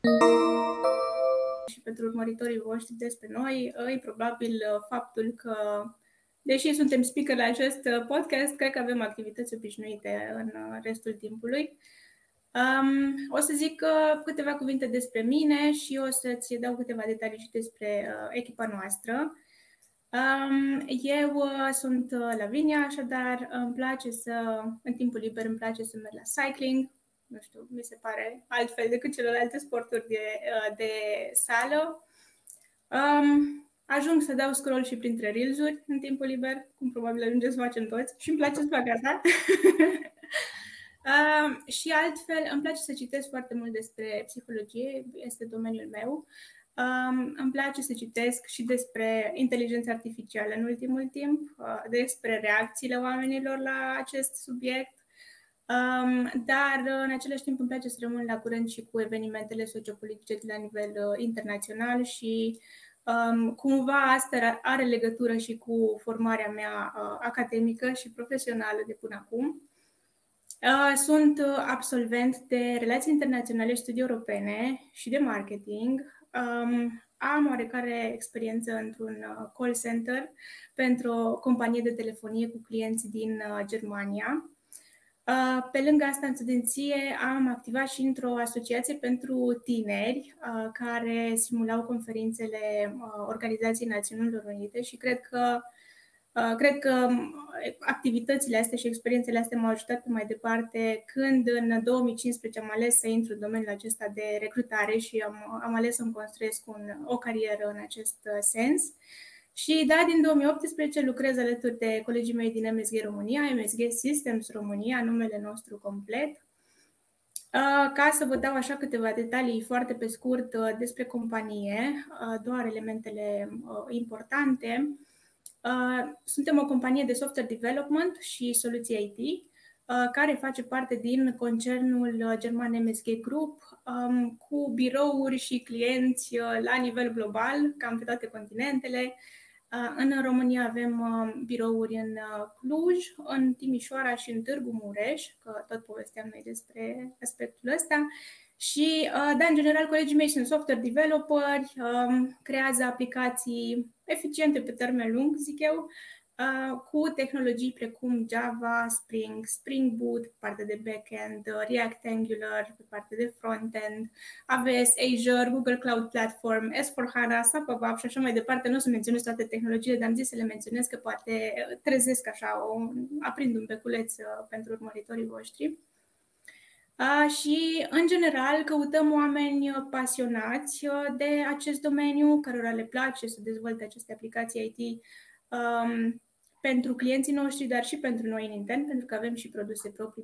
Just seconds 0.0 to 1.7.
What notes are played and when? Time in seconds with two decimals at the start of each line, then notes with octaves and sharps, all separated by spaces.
0.04 A#3 D#5
0.21 E4 A#4 E5 A#5 C6 D6
0.84 C5 E5 D6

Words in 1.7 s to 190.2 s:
și pentru urmăritorii voștri despre noi, uh, e probabil faptul că, deși suntem speaker la acest podcast, cred că avem activități obișnuite în restul timpului. Um, o să zic câteva cuvinte despre mine și o să-ți dau câteva detalii și despre echipa noastră. Eu uh, sunt uh, Lavinia, așadar îmi place să, în timpul liber îmi place să merg la cycling, nu știu, mi se pare altfel decât celelalte sporturi de, uh, de sală. Um, ajung să dau scroll și printre reels în timpul liber, cum probabil ajungeți să facem toți și îmi place să fac asta. uh, și altfel, îmi place să citesc foarte mult despre psihologie, este domeniul meu. Um, îmi place să citesc și despre inteligența artificială în ultimul timp, uh, despre reacțiile oamenilor la acest subiect, um, dar uh, în același timp îmi place să rămân la curent și cu evenimentele sociopolitice de la nivel uh, internațional și um, cumva asta are legătură și cu formarea mea uh, academică și profesională de până acum. Uh, sunt absolvent de relații internaționale și studii europene și de marketing. Um, am oarecare experiență într-un uh, call center pentru o companie de telefonie cu clienți din uh, Germania. Uh, pe lângă asta, în studenție, am activat și într-o asociație pentru tineri care simulau conferințele Organizației Națiunilor Unite și cred că Uh, cred că um, activitățile astea și experiențele astea m-au ajutat pe mai departe când în 2015 am ales să intru în domeniul acesta de recrutare și am, am ales să-mi construiesc un, o carieră în acest uh, sens. Și da, din 2018 lucrez alături de colegii mei din MSG România, MSG Systems România, numele nostru complet. Uh, ca să vă dau așa câteva detalii foarte pe scurt despre companie, doar elementele importante. Uh, suntem o companie de software development și soluții IT uh, care face parte din concernul uh, german MSG Group um, cu birouri și clienți la nivel global, cam pe toate continentele. În România avem birouri în Cluj, în Timișoara și în Târgu Mureș, că tot povesteam noi despre aspectul ăsta. Și, da, în general, colegii mei sunt software developeri, um, creează aplicații eficiente pe termen lung, zic eu, uh, cu tehnologii precum Java, Spring, Spring Boot pe partea de backend, uh, React Angular pe partea de frontend, AWS, Azure, Google Cloud Platform, S4HANA, SAP ABAP și așa mai departe. Nu o să menționez toate tehnologiile, dar am zis să le menționez că poate trezesc așa, o, aprind un beculeț uh, pentru urmăritorii voștri. Și, în general, căutăm oameni pasionați de acest domeniu, cărora le place să dezvolte aceste aplicații IT um, pentru clienții noștri, dar și pentru noi în intern, pentru că avem și produse proprii